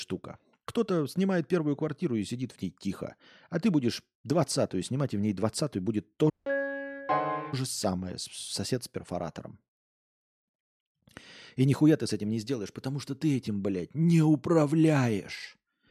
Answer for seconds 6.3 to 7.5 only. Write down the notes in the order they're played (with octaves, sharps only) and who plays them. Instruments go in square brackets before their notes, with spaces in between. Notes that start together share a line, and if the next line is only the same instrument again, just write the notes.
[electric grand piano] C#4 [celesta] C#5 G#6
[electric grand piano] D3 D#3 C5 [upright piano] D#5 F#5 [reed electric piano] G#5 C6